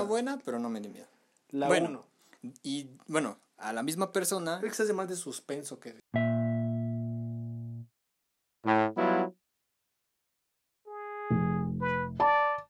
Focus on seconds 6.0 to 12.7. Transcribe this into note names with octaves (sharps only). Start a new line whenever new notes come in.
A#2 E5
A2
F#3 G3 B3 E4 F4
G#4
F1
B4
D5 A5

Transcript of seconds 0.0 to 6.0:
Está buena, pero no me dio miedo. La Bueno. 1. Y bueno, a la misma persona. Creo que se hace más de suspenso que.